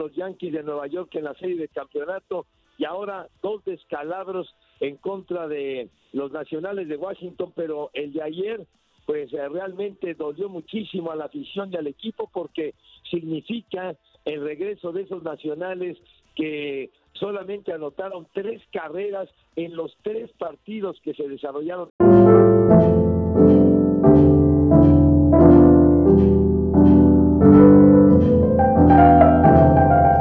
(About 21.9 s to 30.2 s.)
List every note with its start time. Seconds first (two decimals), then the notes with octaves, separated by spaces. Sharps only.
22.00 B1 A2 G3 F4
22.26 A4
22.34 G4
22.67 F1 F2 E3 A3
23.35 F2 C3 G3 B3 D4 A4
24.02 E1 D2 D3 A3 C4 G4
24.71 E1 D2 D3 E4
25.32 E4
25.38 E2 C3 E3 B3 D4 F4
26.05 E2 B2 G3 G4
26.73 E2 B2 G3 D4
27.40 G1 G2 D3 A4
27.52 A4
27.58 B4
27.75 C5
27.92 B4
28.08 F1 E2 B2 B4
28.25 B4
28.43 C5
28.59 G5
28.75 E2 B2 B3 D4
28.90 G5
28.98 F5
29.21 E5
29.43 E1 D2 C3 E3 G5
29.77 G5
29.90 F5
30.05 G5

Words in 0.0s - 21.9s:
los Yankees de Nueva York en la serie de campeonato y ahora dos descalabros en contra de los nacionales de Washington, pero el de ayer pues eh, realmente dolió muchísimo a la afición y al equipo porque significa el regreso de esos nacionales que solamente anotaron tres carreras en los tres partidos que se desarrollaron